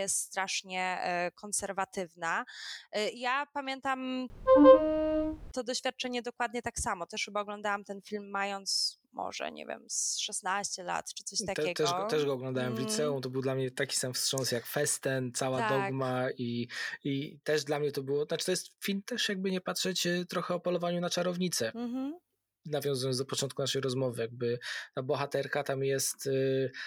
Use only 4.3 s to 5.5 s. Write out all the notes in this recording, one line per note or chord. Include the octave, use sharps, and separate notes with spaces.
C5
D4
C5
D#4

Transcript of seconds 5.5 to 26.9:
to doświadczenie dokładnie tak samo, też chyba oglądałam ten film mając może, nie wiem, z 16 lat, czy coś takiego. Te, też, go, też go oglądałem w mm. liceum, to był dla mnie taki sam wstrząs jak Festen, cała tak. dogma i, i też dla mnie to było, znaczy to jest film też jakby nie patrzeć e, trochę o polowaniu na czarownicę. Mm-hmm nawiązując do początku naszej rozmowy, jakby ta bohaterka tam jest y,